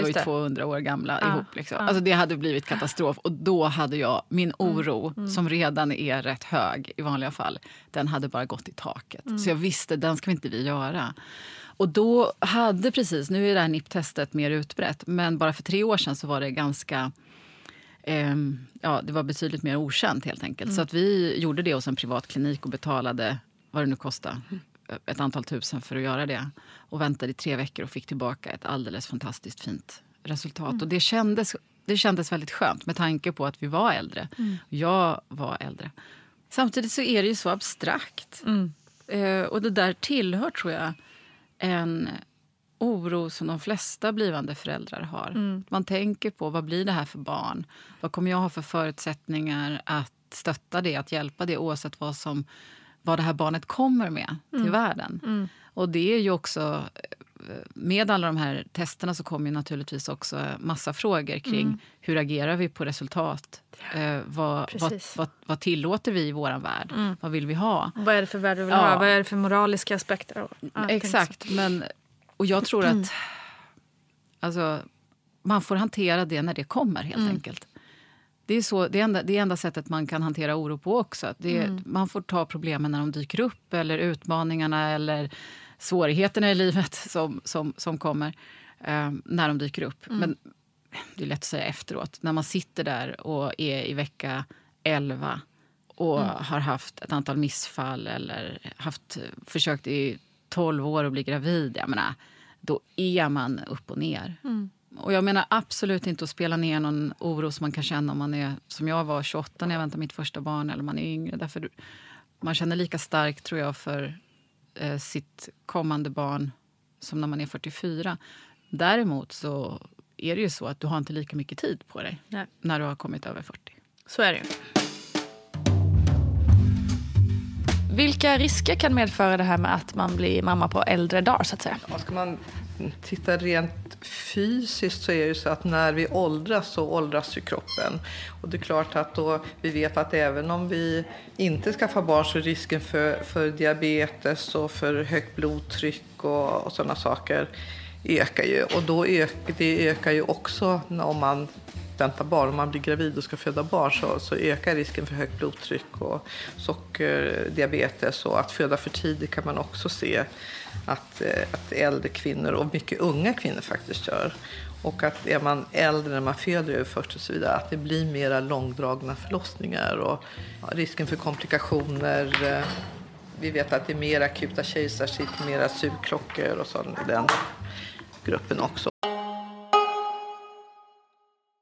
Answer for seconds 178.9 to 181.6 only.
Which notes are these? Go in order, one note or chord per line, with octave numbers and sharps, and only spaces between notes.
G#3
G#4